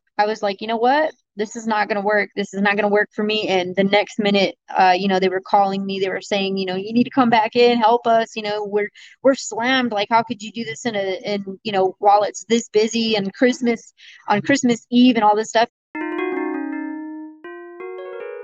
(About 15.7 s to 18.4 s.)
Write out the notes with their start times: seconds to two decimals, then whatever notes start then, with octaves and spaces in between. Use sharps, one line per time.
15.95 D#4
16.01 F4
16.12 F4
16.18 F#4
16.32 C#4
16.37 D#4
16.54 C#4
16.72 D#4
17.44 F4
17.80 F#4 A#4
17.98 C#5
18.05 B4
18.13 A#4
18.20 G#4 B4